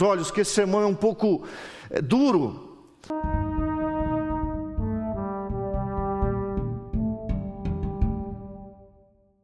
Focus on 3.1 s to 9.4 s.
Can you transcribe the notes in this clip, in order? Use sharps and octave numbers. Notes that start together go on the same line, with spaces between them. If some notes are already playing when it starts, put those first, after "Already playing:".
Already playing: D#4
F2
G2
G2
G2
A2
A#2
A2
A2
G2
G2 A3
A2 G3
A#2 G3
C3
G2
A#2
A#2
A2 A3
G2 G3
F2
G2
A2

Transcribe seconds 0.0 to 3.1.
olhos que esse sermão é um pouco é, duro,